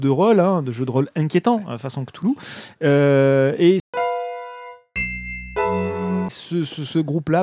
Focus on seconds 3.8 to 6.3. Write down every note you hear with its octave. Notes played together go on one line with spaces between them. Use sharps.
B4 F5
B1 C7 E7
F#2 F#3 G#4 B4 E5 A5